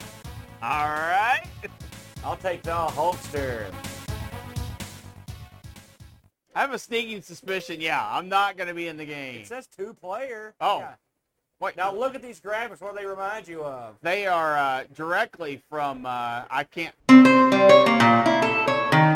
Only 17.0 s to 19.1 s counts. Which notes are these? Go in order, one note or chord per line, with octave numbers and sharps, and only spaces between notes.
C4
C5
G3
C#5
A#3
A#2
E4
A4
C#5
D#3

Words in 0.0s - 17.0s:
All right. I'll take the Hulkster. I have a sneaking suspicion, yeah, I'm not going to be in the game. It says two player. Oh. Yeah. Wait, Now look at these graphics. What do they remind you of? They are uh, directly from uh, I Can't